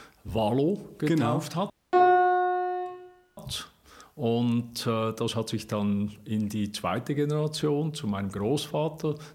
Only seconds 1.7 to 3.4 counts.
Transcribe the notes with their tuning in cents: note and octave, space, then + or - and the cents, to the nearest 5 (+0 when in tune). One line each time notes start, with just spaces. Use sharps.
F#4 -40